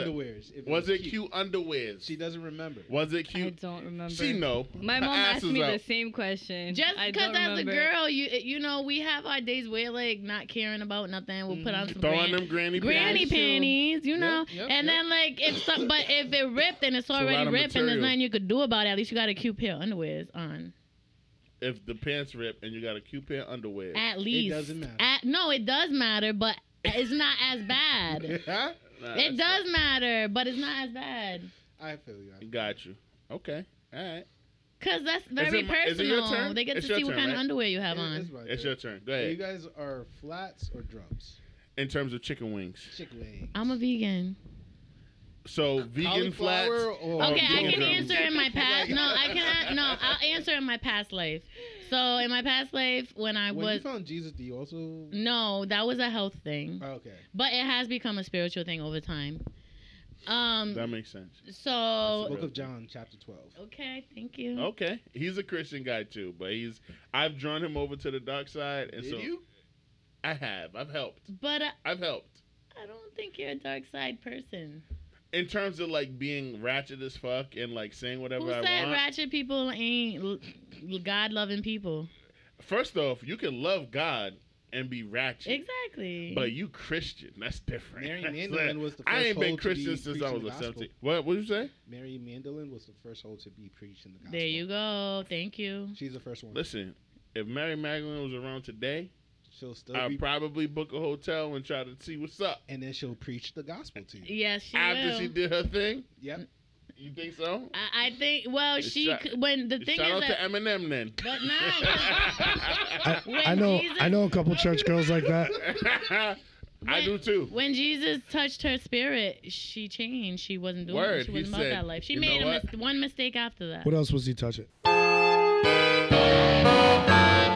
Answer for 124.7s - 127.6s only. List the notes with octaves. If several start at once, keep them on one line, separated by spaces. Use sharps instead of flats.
F3 G#4 A5
D#3 B4
D2 A2 A#3 D4 C#5 D#5
B2 F3 F#3 G#3 B3 C#4
F#2 A2 B3 F4 C#5 A5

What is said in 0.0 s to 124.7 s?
underwears. if Was it cute underwears? She doesn't remember. Was it cute? I don't remember. She know. My mom asked me out. the same question. Just because don't as a girl, you you know, we have our days where like not caring about nothing. We'll put on mm-hmm. some Throw on them granny granny pants. That's true. panties, you know. Yep, yep, and yep. then like if some, but if it ripped and it's already of ripped and there's nothing you could do about it, at least you got a cute pair of underwears on. If the pants rip and you got a cute pair of underwear. At least it doesn't matter. At, no, it does matter, but it's not as bad. Huh? Nah, It that's does matter, but it's not as bad. I feel you. I fine. Got you. Okay. All right. Cause that's very it my- is it your personal. turn? They get It's to your see what turn, kind of underwear you have It- on. it's It's your turn. Go ahead. You guys are flats or drums? In terms of chicken wings. Chick wings. I'm a vegan. So vegan flats. Or Okay, I can drums. answer in my past. No, I can. No, I'll answer in my past life. So in my past life, when I When was you found Jesus, do you also? no, that was a health thing, Oh, okay. but it has become a spiritual thing over time. Um. That makes sense. So Book of John, chapter twelve. okay, thank you. Okay, he's a Christian guy too, but he's I've drawn him over to the dark side, and Did so you? I have. I've helped. But uh, I've helped I don't think you're a dark side person. In terms of like being ratchet as fuck and like saying whatever Who I said want. ratchet people ain't God loving people? First off, you can love God and be ratchet. Exactly. But you Christian, that's different. Mary That's Magdalene was the first I ain't been Christian be since I was a gospel. seventeen. What? What did you say? Mary Magdalene was the first hoe to be preached in the gospel. there you go. Thank you. She's the first one. Listen, if Mary Magdalene was around today, She'll still I'd be, probably book a hotel and try to see what's up. and then she'll preach the gospel to you. Yes, she After will. she did her thing, Yep. you think so? I, I think. Well, she Shout- c- when the thing Shout is out that. to Eminem then. But no, I, I know Jesus- I know a couple church girls like that. I do too. when Jesus touched her spirit, she changed. She wasn't doing. Word, She wasn't about said, that life. She made a mis- one mistake after that. What else was he touching?